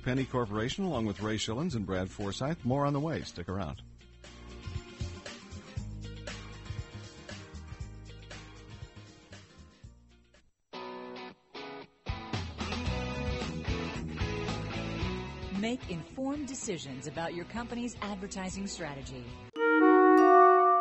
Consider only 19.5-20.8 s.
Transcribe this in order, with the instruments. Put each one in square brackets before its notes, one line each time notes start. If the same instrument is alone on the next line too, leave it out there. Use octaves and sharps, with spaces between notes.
[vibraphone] D#4 [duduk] A#4
[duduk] F#4
[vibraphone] F5 D6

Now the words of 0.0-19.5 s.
Penney Corporation, along with Ray Schillens and Brad Forsythe. More on the way. Stick around. Make informed decisions about your company's advertising strategy.